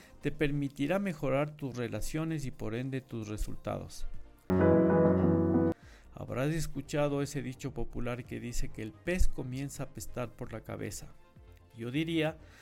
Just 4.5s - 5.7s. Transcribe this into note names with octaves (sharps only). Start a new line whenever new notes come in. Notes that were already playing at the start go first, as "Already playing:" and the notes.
Already playing: F#2
E3 G#3 E4 B4
F#2
E3 G#3 E4 B4
F#2
E3 B3
F#2
E3 B3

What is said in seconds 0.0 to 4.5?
te permitirá mejorar tus relaciones y por ende tus resultados.